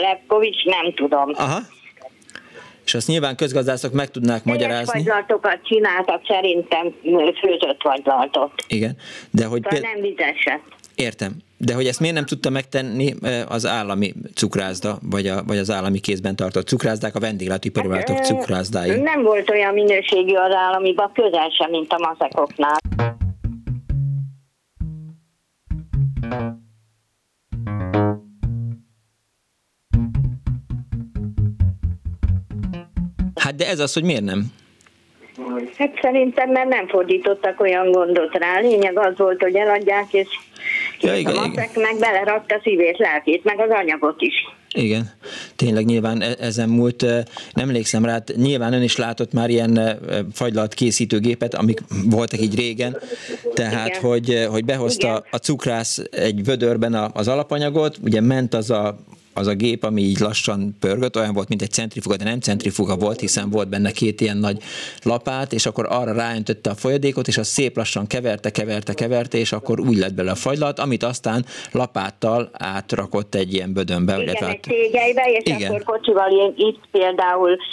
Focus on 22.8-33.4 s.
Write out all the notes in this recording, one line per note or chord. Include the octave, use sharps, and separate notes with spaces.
F#2
G#2
A#2
F#2
A#2
B2
C#3
D#3
D#3
C#3
B2
A#2
B2
A#2
A#2
G#2
F#2
G#2
A#2
A#2
C#3
B2
B2
B2
A#2
G#2
G#2
F#2
F2
F2
F2
F#2
G#2
F#3
F3
F3
F#3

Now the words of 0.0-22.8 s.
Lefkovics, nem tudom. Aha és azt nyilván közgazdászok meg tudnák Teljes magyarázni. vagylatokat csináltak szerintem főzött vagylatot. Igen, de hogy... Szóval péld... nem vizeset. Értem. De hogy ezt miért nem tudta megtenni az állami cukrászda, vagy, a, vagy az állami kézben tartott cukrászdák, a vendéglátóipari hát, cukrászdái? Nem volt olyan minőségű az államiba, közel sem, mint a maszekoknál.